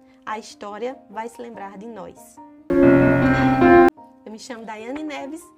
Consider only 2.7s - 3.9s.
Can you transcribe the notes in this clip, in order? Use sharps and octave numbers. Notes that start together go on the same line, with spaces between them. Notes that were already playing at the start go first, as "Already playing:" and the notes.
Already playing: F3 C#4
C2
C2
C4
C4
C4 F4